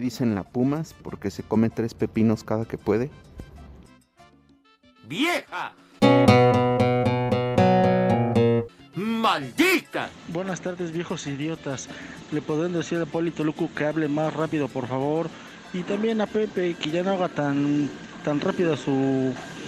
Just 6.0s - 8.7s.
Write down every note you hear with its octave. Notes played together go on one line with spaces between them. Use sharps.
B2 C#4
B2 B3
B2
B2
B2
B2
B2 F#3
B2
A#2
A#2